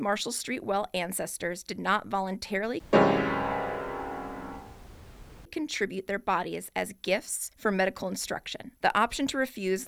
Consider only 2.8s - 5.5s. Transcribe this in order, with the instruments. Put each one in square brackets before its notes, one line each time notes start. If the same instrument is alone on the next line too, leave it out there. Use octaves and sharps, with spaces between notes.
[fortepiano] C2 F#2 E3 G3 G#3 C#5